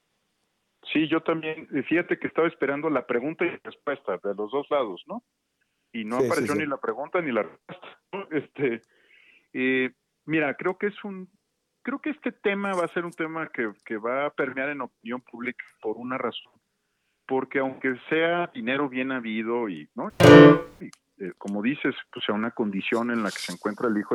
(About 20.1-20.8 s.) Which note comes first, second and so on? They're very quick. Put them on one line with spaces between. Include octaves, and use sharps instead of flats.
F3 D3 E3